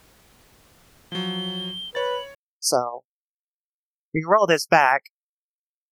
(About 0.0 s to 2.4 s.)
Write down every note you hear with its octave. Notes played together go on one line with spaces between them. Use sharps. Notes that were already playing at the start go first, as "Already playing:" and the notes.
F3 F#3 G7
B4 C#5 A6 F#7